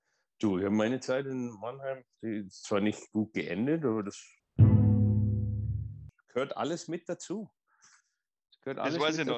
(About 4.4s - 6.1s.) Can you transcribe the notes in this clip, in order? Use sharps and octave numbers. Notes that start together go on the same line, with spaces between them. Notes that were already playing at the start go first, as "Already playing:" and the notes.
D2 G#2 B2 B3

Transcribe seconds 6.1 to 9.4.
gehört alles mit dazu. Das gehört alles Das weiß ich mit noch.